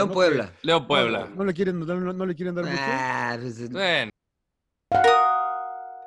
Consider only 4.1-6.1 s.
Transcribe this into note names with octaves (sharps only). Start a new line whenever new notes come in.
F5 F#5
A#4 D#6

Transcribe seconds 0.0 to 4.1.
León ¿no? Puebla. León Que- Puebla. No, no le quieren, no, no le quieren dar mucho. Ah, pues, Bueno.